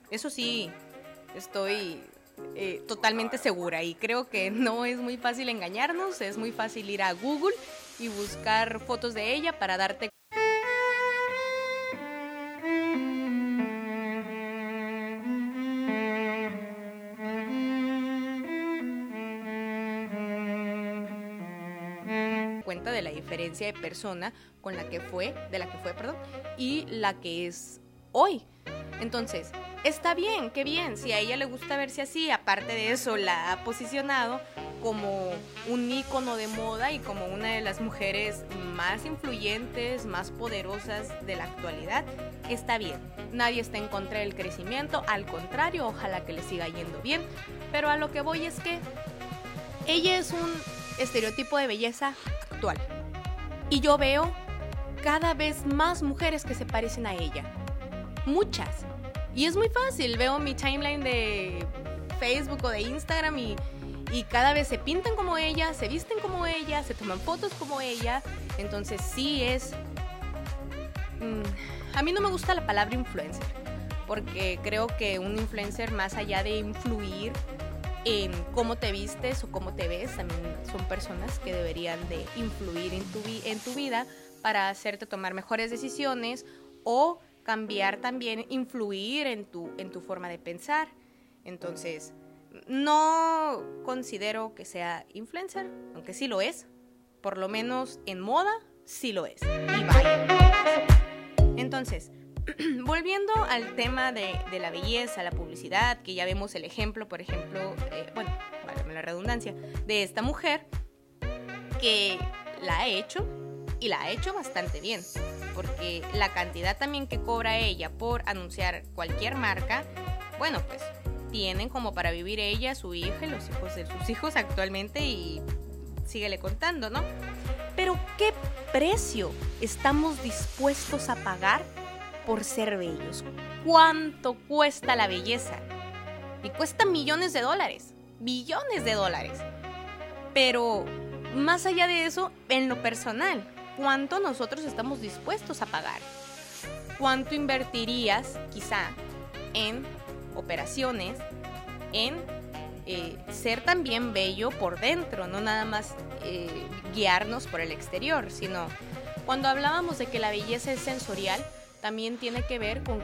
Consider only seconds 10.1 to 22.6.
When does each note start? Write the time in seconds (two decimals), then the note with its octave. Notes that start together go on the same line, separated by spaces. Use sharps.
10.33 A4
10.66 B4
11.31 C5
11.96 D4
12.61 E4
12.94 C4
13.27 B3
13.59 A3
14.25 A3
15.22 B3
15.55 C4
15.87 A3
16.51 G#3
17.17 A3
17.50 C4
18.47 E4
18.80 B3
19.12 A3
19.44 A3
20.10 G#3
21.07 G#3
21.40 F3
22.05 A3